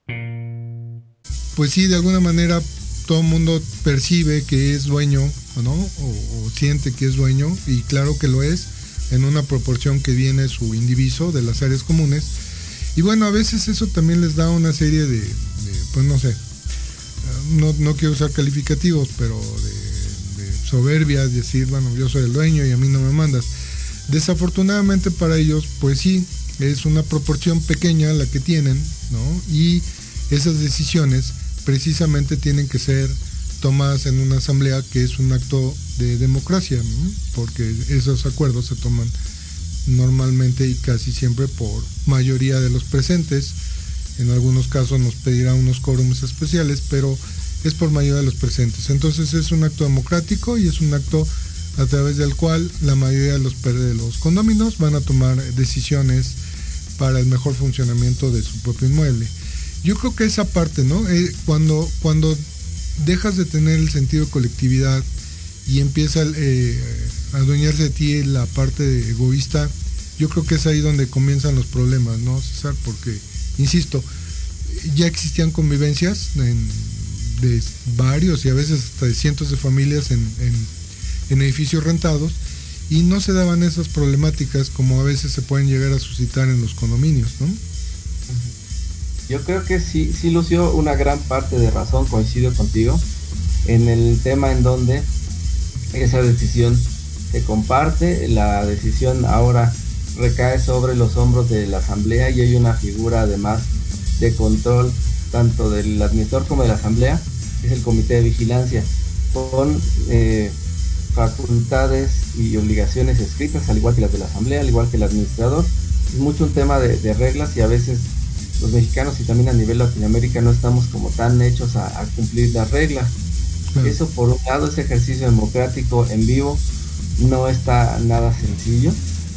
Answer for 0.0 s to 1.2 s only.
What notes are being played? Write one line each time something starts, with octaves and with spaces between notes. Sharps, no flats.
A#2